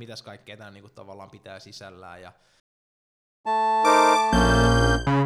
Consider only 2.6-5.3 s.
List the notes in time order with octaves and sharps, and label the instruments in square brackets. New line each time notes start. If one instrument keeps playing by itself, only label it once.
[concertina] A3 A5
[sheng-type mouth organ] D#4 A#4 C5 [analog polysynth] D6
[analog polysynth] A#1 G6 [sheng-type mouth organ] A#3 C#4
[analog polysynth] C#3 [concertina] B5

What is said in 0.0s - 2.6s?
mitäs kaikkea tämä niinku tavallaan pitää sisällään ja,